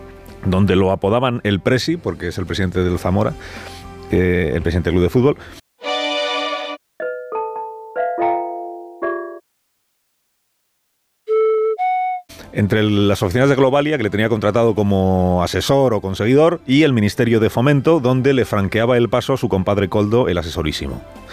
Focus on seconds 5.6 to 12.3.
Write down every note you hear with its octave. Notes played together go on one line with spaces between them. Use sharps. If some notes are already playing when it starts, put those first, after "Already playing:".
D4 B4 D5 D#5 F#5 D6
B4 D#5
A4 A5
A5
B4 D5 E5 F5
F4 A4 D#5 F5 G5 A#5
F4 G4 G#4 D5 E5
A4
F#5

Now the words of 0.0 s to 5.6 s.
donde lo apodaban el Presi, porque es el presidente del Zamora, eh, el presidente del club de fútbol,